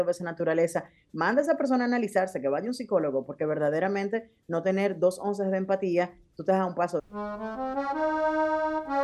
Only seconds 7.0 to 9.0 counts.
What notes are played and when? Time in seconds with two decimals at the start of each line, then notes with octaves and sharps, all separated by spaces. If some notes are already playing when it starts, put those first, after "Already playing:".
7.12 G#3
7.38 A3
7.56 C4
7.75 C#4
7.93 D#4
8.88 C#4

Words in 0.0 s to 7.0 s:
de esa naturaleza, manda a esa persona a analizarse, que vaya a un psicólogo, porque verdaderamente no tener dos onzas de empatía, tú te das a un paso